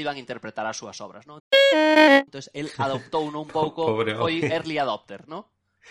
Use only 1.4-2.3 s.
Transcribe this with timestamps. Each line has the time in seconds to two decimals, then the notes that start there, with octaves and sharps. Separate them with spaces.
1.53 C#5
1.73 D#4
1.96 D#4
2.08 C#4